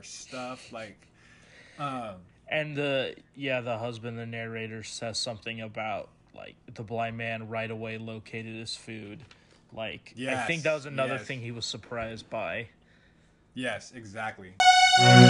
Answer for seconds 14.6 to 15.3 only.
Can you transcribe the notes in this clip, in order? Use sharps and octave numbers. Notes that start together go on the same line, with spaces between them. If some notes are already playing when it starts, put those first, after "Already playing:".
Already playing: F#5
B2 F#3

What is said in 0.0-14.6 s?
stuffed. Like, um, And the yeah, the husband, the narrator says something about like the blind man right away located his food. Like I think that was another yes. thing he was surprised by. Yes, exactly.